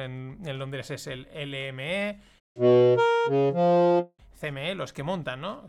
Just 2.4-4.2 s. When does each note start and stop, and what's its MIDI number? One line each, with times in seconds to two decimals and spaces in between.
2.58 2.94 47
2.97 3.26 70
3.27 3.49 49
3.53 3.99 53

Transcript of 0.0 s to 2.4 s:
en, Londres es el LME,